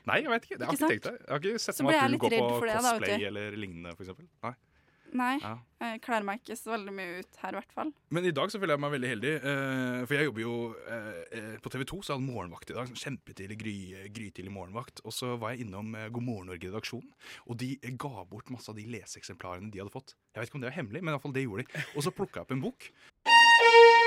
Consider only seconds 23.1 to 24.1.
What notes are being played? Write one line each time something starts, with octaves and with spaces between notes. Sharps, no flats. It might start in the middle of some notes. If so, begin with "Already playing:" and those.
A#5
A#4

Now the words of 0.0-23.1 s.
Nei, jeg vet ikke. Det har Ikke ikke, tenkt det. Jeg har ikke sett Så meg at du går på cosplay det, da, eller lignende, eksempel. Nei. Nei. Ja. Jeg kler meg ikke så veldig mye ut her, i hvert fall. Men i dag så føler jeg meg veldig heldig, eh, for jeg jobber jo eh, eh, på TV 2, så jeg hadde morgenvakt i dag. sånn Kjempetidlig, gry, grytidlig morgenvakt. Og så var jeg innom eh, God morgen Norge-redaksjonen, og de eh, ga bort masse av de leseeksemplarene de hadde fått. Jeg vet ikke om det var hemmelig, men i hvert fall det gjorde de. Og så plukka jeg opp en bok,